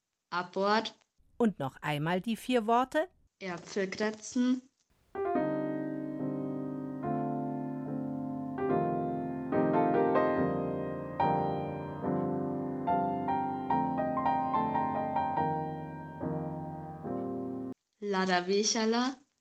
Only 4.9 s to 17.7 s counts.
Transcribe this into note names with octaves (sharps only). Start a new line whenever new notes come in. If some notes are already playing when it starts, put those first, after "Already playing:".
G4
F4
D3 G3 C4 D#4
D3 G3 C4
D3 A3 C4 F4
D3 A3 C4
G4
F2 C3 D#3 A3 C4 F4
F2 C3 D#3 A3 C4 D#4 G4
F4 A4
G4 A#4
C5 D#5
F2 D3 G3 A#3
F2 D3 G3 A#3 G5 A#5
G2 D3 F3 C4
G2 D3 F3 C4 F5 A5
G5 A#5
F2 D3 A3 C4 G5 A#5
D#5 G5
C6
G5 A#5
F2 D3 A3 C4 A5 C6
G5 A#5
D#5 G5
G5 A#5
F2 D#3 A#3 G5 A#5
F2 D#3 A#3
A#2 G3 C4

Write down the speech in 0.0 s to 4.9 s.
Abort, Und noch einmal die vier Worte? Äpfelkretzen,